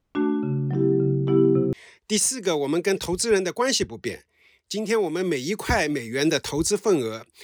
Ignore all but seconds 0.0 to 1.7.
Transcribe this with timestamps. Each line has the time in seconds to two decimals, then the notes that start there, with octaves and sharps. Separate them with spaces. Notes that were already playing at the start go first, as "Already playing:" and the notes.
0.15 A3 D4 F#4
0.43 C#3
0.71 F#3 B3 E4 G4
1.00 C#3
1.27 F#3 B3 E4 G4
1.55 C3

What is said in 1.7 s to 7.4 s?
第四个，我们跟投资人的关系不变。今天我们每一块美元的投资份额，